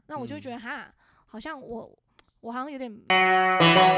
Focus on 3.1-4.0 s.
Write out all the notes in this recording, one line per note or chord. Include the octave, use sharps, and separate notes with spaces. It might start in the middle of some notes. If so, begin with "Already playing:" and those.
Already playing: F#3
E3
F#3